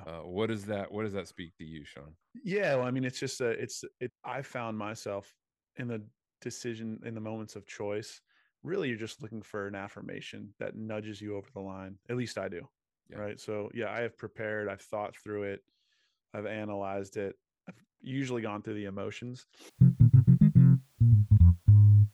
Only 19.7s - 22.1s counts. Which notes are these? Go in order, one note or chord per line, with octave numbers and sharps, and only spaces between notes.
C3 F3
A#2 D#3
G#2 C3
C3 F3
D#3 G#3
C3 F3
A#2
G#2
G#2
F2
G#2